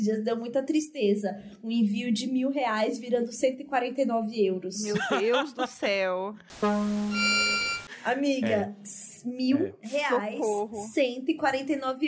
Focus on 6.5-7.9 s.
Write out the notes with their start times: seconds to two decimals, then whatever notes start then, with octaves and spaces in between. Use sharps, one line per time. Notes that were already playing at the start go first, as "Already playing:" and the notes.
6.63 G#3
7.14 F6 D7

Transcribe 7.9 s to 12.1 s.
Amiga, s- mil É. reais, Socorro. 149